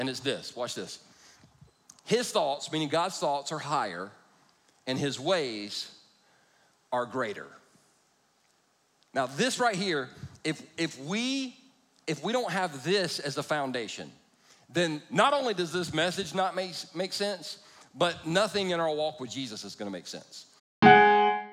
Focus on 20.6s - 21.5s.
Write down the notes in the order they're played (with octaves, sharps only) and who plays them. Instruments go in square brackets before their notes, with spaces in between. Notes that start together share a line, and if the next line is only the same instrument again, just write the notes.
[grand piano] G#3 F#5